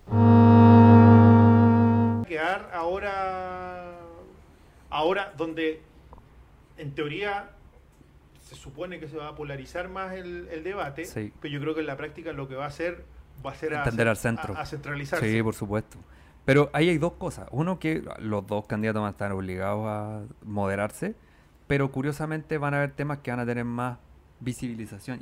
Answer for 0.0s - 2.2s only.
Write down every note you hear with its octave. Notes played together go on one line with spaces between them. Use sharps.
G#2 A#3